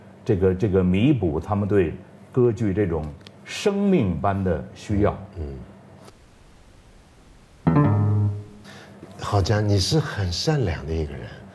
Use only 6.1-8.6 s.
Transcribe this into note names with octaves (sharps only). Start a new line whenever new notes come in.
E2
D3
G#2